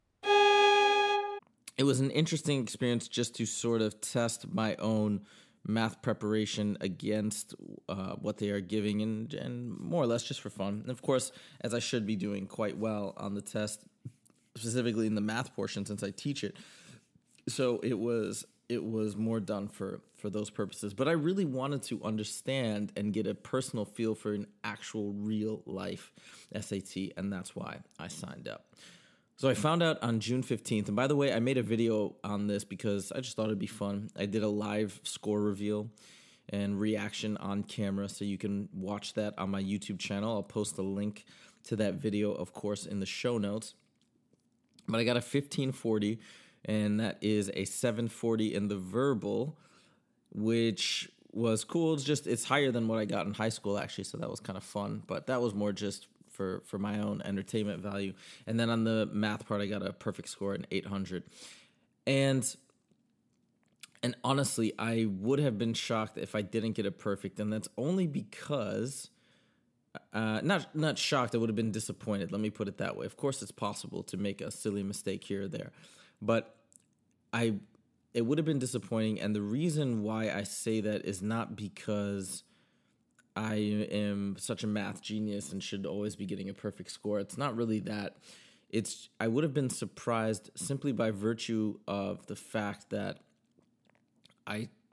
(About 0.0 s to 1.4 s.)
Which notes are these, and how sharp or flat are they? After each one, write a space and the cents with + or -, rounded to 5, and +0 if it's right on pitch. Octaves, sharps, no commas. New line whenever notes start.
G#4 -45 G#5 +0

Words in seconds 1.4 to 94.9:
it was an interesting experience just to sort of test my own math preparation against uh, what they are giving and, and more or less just for fun. And of course, as I should be doing quite well on the test, specifically in the math portion since I teach it. So it was it was more done for for those purposes but i really wanted to understand and get a personal feel for an actual real life sat and that's why i signed up so I found out on June 15th. And by the way, I made a video on this because I just thought it'd be fun. I did a live score reveal and reaction on camera. So you can watch that on my YouTube channel. I'll post a link to that video, of course, in the show notes. But I got a 1540, and that is a 740 in the verbal, which was cool. It's just, it's higher than what I got in high school, actually. So that was kind of fun. But that was more just for for my own entertainment value. And then on the math part, I got a perfect score at 800. And and honestly, I would have been shocked if I didn't get a perfect, and that's only because uh, not not shocked. I would have been disappointed. Let me put it that way. Of course, it's possible to make a silly mistake here or there, but I it would have been disappointing. And the reason why I say that is not because I am such a math genius and should always be getting a perfect score. It's not really that. It's I would have been surprised simply by virtue of the fact that I